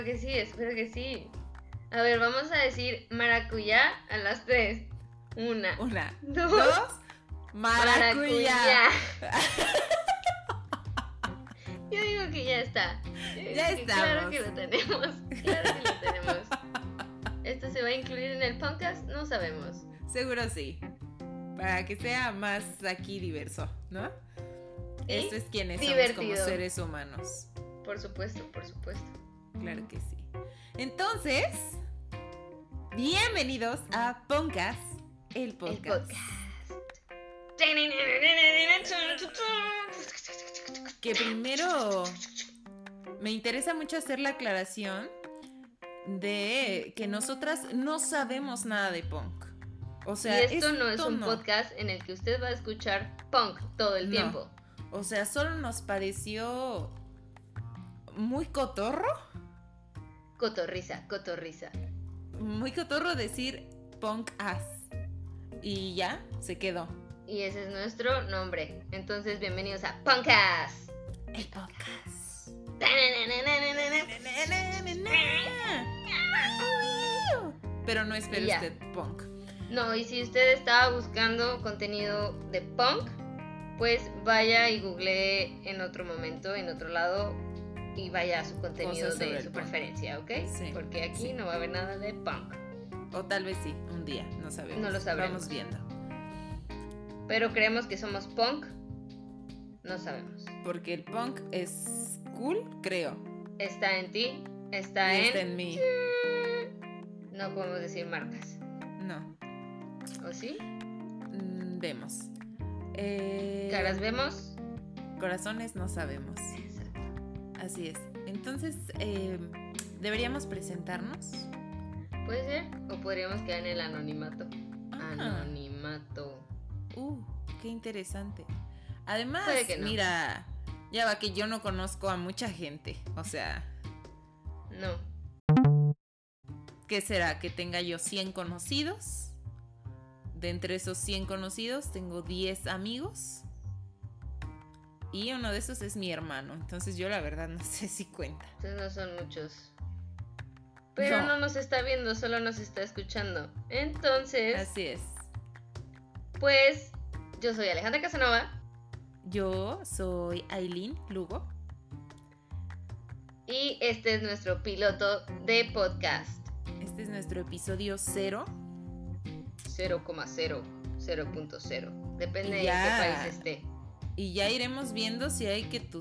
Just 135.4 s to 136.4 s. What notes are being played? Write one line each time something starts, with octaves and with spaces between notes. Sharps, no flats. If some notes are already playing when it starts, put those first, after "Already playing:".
D#3
C4
D3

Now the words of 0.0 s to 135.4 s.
que sí, espero que sí. A ver, vamos a decir maracuyá a las tres. Una. Una, Dos. dos. Maracuyá. Yo digo que ya está. Ya Que Claro estamos. que lo tenemos. Claro que lo tenemos. ¿Esto se va a incluir en el podcast? No sabemos. Seguro sí. Para que sea más aquí diverso, ¿no? Y Esto es quienes divertido. somos como seres humanos. Por supuesto, por supuesto. Claro que sí. Entonces, bienvenidos a Poncas, el El podcast. podcast. Que primero me interesa mucho hacer la aclaración de que nosotras no sabemos nada de punk. O sea, y esto no es un no. podcast en el que usted va a escuchar punk todo el No. tiempo. O sea, solo nos pareció muy cotorro, Cotorriza, cotorriza. muy cotorro decir punk ass. Y ya, se quedó. Y ese es nuestro nombre. Entonces, bienvenidos a Punkas. El podcast. Pero no espere usted punk. No, y si usted estaba buscando contenido de punk, pues vaya y googlee en otro momento, en otro lado, y vaya a su contenido Cosas de su punk. preferencia, ¿ok? Sí, Porque aquí sí. no va a haber nada de punk. O tal vez sí, un día, no sabemos. No lo sabremos. Vamos viendo. Pero creemos que somos punk. No sabemos. Porque el punk es cool, creo. Está en ti, está Y en... está en mí. No podemos decir marcas. No. ¿O sí? Mm, Vemos. Eh, Caras vemos. Corazones no sabemos. Exacto. Así es. Entonces, eh, deberíamos presentarnos. Puede ser. O podríamos quedar en el anonimato. Ah. Anonimato. Uh, qué interesante. Además, no. mira, ya va que yo no conozco a mucha gente. O sea, No.